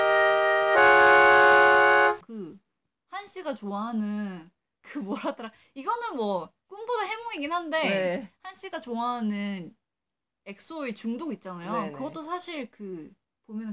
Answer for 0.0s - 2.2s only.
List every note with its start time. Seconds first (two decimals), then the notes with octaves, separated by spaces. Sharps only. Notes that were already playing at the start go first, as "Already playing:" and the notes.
Already playing: G4 A#4 D#5
0.74 F4 G#4 C#5 F#5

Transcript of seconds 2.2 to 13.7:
그한 씨가 좋아하는 그 뭐라더라 이거는 뭐 꿈보다 해몽이긴 한데 네한 씨가 좋아하는 엑소의 중독 있잖아요. 네네. 그것도 사실 그 보면